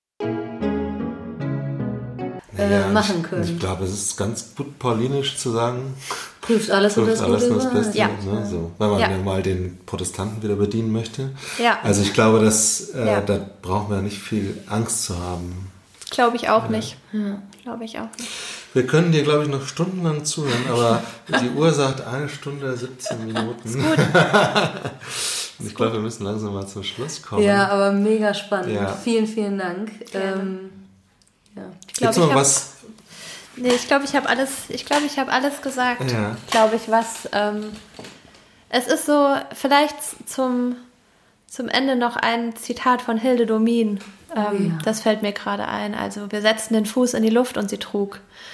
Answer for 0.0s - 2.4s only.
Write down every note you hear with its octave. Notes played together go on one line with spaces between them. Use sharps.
A#2 A#3 E4 G#4
D#2 D#3 G#3 C#4 G#4
F#2 E3 A#3
C#3 G#3 C#4 E4
C#2 B2 G#3 B3
B2 F#3 C#4 F#4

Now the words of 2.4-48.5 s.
Äh, ja, machen können. Ich, ich glaube, es ist ganz gut paulinisch zu sagen, prüft alles prüft und das alles Gute das Beste, ja. ne? so, weil man ja. mal den Protestanten wieder bedienen möchte. Ja. Also ich glaube, dass äh, da brauchen wir nicht viel Angst zu haben. Glaube ich auch nicht. Ja glaube ich auch nicht. Wir können dir, glaube ich, noch stundenlang zuhören, aber die Uhr sagt eine Stunde 17 Minuten. Ist gut. ich glaube, wir müssen langsam mal zum Schluss kommen. Ja, aber mega spannend. Ja. Vielen, vielen Dank. Ähm, ja. Ich glaube, ich habe nee, ich glaube, ich habe alles, ich glaube, ich habe alles gesagt. Ja. Glaube ich, was ähm, es ist so vielleicht zum zum Ende noch ein Zitat von Hilde Domin. Oh ähm, ja. Das fällt mir gerade ein. Also wir setzten den Fuß in die Luft und sie trug.